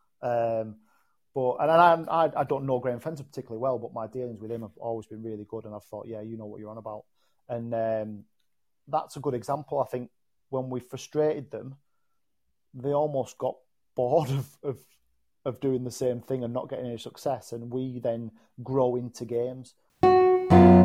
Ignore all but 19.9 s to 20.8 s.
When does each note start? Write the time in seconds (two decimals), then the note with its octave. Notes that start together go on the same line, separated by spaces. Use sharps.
20.03 F#4
20.50 F#2 F#3 B3 F4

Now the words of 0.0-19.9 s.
Um, but and I, I, I don't know Graham Fenton particularly well, but my dealings with him have always been really good, and I've thought, yeah, you know what you're on about. And um, that's a good example. I think when we frustrated them, they almost got bored of, of of doing the same thing and not getting any success, and we then grow into games.